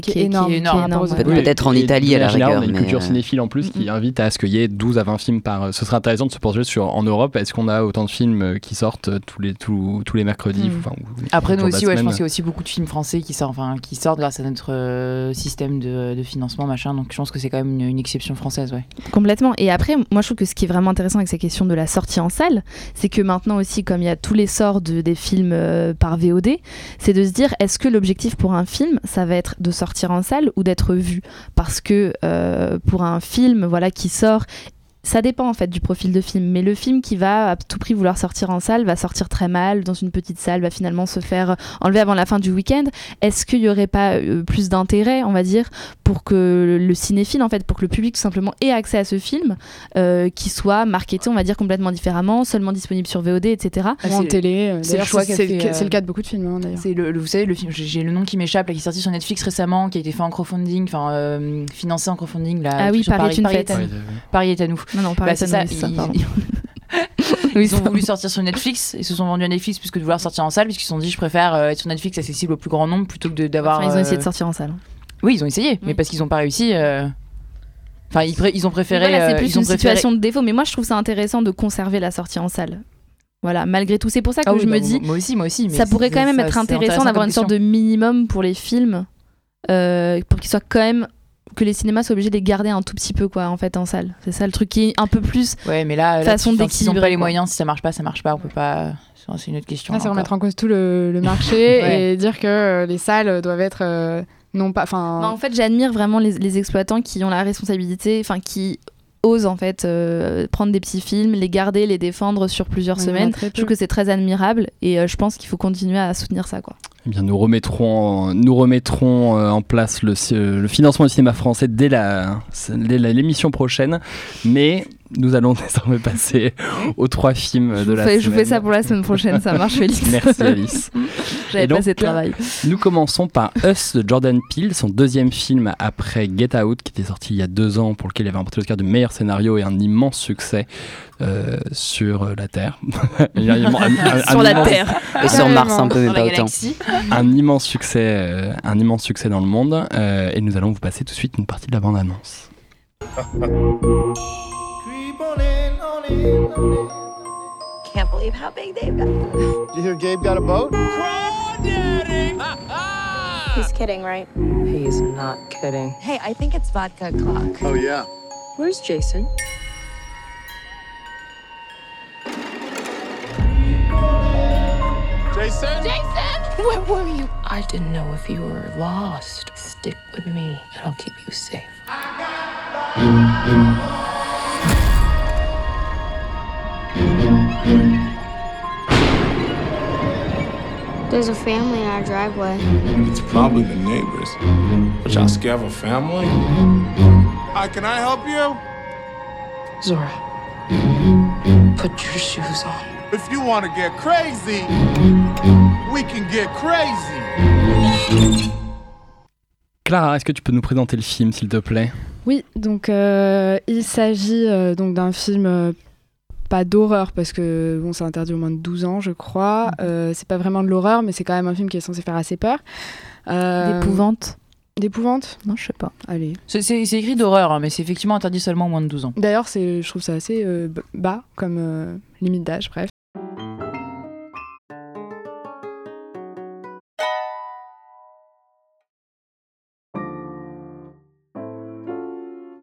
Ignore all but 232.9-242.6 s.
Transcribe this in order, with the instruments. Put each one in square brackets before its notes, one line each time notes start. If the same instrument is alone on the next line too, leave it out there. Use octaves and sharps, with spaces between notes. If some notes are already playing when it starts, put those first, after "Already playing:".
[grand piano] F#3 G3 E4 G4
A2 G7
F1 A#1 G4 G#4 E5 E6
F#1 C3 F5 A#5 C7 E7
D#4
C6 D6 D#7 E7
[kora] D3
G#3
A4
D4
C#4
G#4
D#4
F#3
F#3
B4
[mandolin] D#5 F#5 A5 B5
[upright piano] D#2 D3 F3 D6 A#6
A2 A3 C4 E4
C#4 F4 F#4 A4